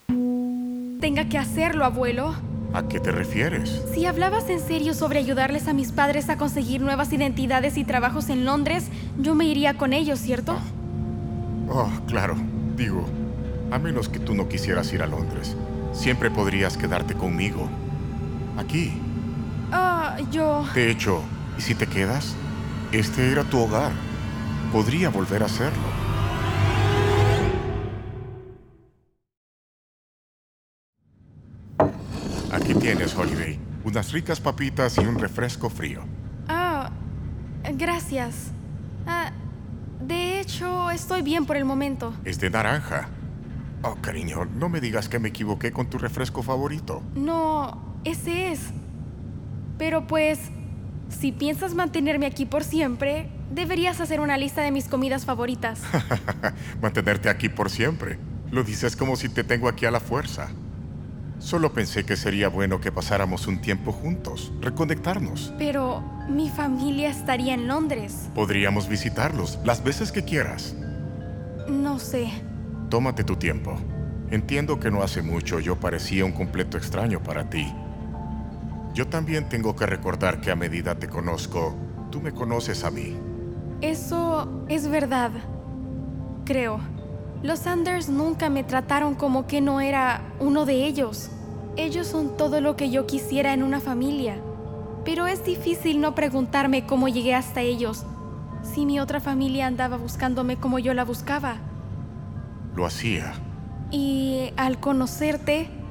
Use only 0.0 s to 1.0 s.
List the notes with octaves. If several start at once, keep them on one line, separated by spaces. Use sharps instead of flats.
B3